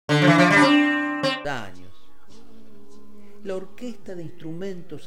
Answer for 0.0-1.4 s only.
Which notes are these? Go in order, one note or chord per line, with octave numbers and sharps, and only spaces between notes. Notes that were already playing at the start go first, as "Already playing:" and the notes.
D3
F3
E3
F3
G3
D4
C4
C4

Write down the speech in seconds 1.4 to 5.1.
años la Orquesta de Instrumentos